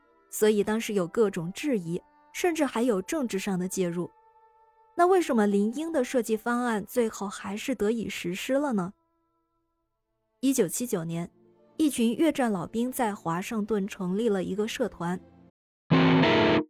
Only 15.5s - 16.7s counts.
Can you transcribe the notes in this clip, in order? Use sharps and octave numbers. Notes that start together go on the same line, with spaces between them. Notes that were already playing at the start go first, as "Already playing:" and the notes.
E3 C4 F#4
A3 D#4 F4 G#4 A#4 E5